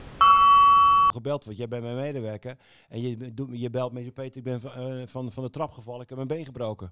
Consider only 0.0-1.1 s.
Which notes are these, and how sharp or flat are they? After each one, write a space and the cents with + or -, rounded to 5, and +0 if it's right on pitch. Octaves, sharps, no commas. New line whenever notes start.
C#6 +35 E6 +0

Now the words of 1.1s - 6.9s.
gebeld word. Jij bent mijn medewerker en je, doet, je belt me, Peter, ik ben van, uh, van, van de trap gevallen, ik heb mijn been gebroken.